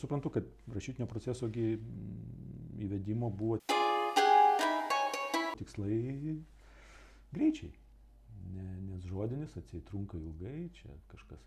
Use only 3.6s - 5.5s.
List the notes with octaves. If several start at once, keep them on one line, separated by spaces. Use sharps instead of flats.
F4 G#4 D5
G4 G#4 F#5 G#5
D#4 E4 B5
C#5 G#5 C#6
C#5
E4 B5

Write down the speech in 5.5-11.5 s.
tikslai greičiai. Ne, nes žodinis atsitrunka ilgai, čia kažkas